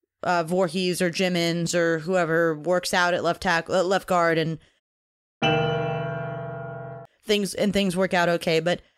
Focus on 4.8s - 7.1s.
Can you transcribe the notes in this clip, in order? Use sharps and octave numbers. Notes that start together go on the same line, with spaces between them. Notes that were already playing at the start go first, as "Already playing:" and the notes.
F1 D#3 G5 E7 F#7